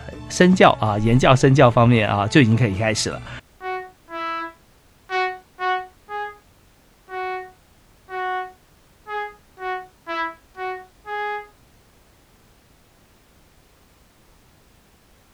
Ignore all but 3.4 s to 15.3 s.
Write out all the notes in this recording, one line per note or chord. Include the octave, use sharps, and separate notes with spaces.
F#4
E4
F#4
F#4
G#4
F#4
F#4
G#4
F#4
E4
F#4
G#4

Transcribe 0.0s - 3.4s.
身教啊言教身教方面啊就已经可以开始了。